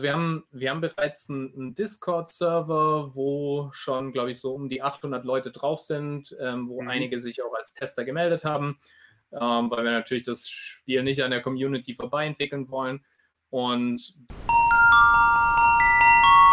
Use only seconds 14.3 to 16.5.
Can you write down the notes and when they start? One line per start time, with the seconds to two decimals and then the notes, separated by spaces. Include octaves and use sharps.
14.49 A#5
14.71 F6
14.92 D6
15.14 A#5
15.36 A#5
15.58 A#5
15.80 B6
16.01 A#5
16.24 C#6